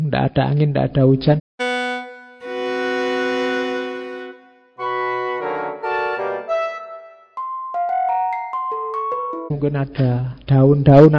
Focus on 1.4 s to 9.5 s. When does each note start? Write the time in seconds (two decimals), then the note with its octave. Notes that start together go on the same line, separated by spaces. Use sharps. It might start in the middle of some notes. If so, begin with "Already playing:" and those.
1.60 B3
2.45 C4 F#4 B4
4.79 B2 F#4 B5
5.40 D3 D#3 F#3 A#3 C#4 A#4
5.82 F#4 A4 A#4 D5 A5
6.16 B2 G3 A#3
6.48 E5
7.37 C6
7.74 F5
7.89 F#5
8.09 A#5
8.33 C7
8.53 C6
8.72 A4
8.94 C#6
9.12 B4
9.33 E4